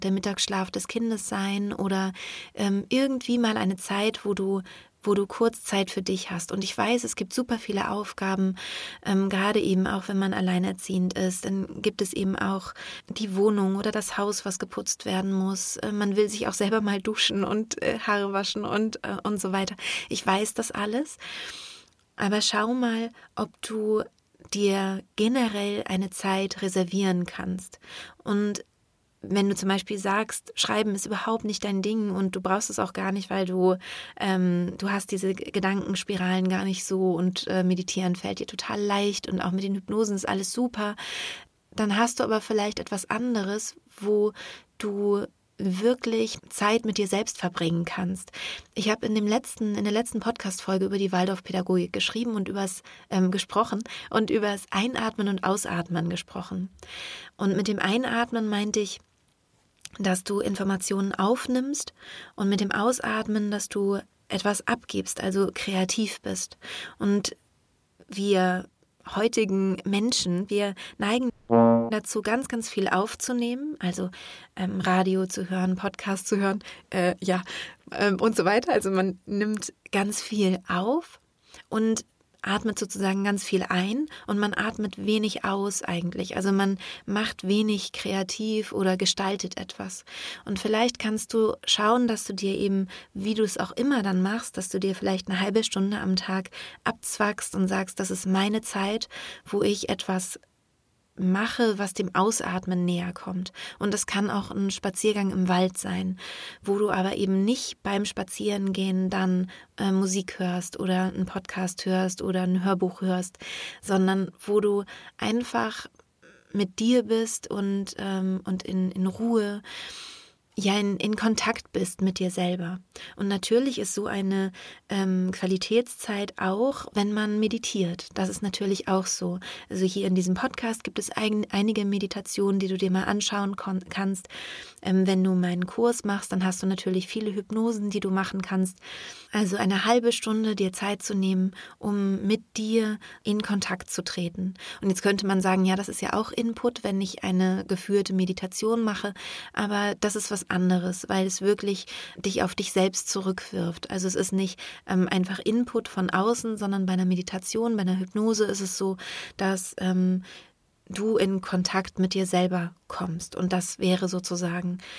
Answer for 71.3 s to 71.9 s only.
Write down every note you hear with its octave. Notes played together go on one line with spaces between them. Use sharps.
A#2